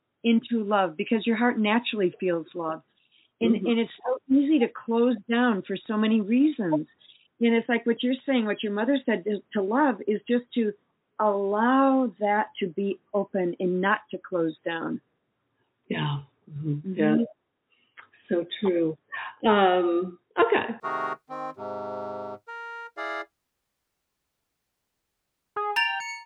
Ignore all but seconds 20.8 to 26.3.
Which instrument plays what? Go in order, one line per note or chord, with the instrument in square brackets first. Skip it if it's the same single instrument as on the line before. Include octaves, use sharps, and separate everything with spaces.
[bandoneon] C3 D#3 A3 F#4 G#4 A#4
D#3 C4
G#2 C3
A#4
E4 G#4 D5 F5
[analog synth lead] G#4
[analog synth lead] G5 [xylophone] A#5 A6 F7
[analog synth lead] C#7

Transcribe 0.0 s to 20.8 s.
into love because your heart naturally feels love. And, mm-hmm. and it's so easy to close down for so many reasons. And it's like what you're saying, what your mother said to, to love is just to allow that to be open and not to close down. Yeah. Mm-hmm. mm-hmm. Yeah. So true. Um, okay.